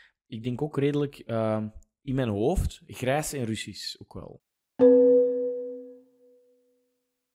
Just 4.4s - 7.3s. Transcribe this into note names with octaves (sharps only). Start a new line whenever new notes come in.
C4 B4